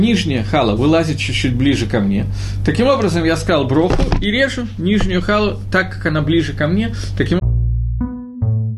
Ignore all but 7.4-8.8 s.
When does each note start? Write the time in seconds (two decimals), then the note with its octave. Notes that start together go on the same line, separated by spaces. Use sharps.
7.42 A#1
8.01 B3
8.42 A2